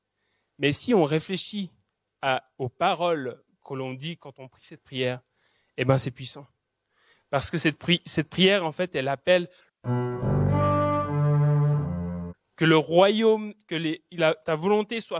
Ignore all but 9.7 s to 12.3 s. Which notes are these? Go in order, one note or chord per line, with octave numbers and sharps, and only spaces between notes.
B2
G1 B2
D4
D3
F2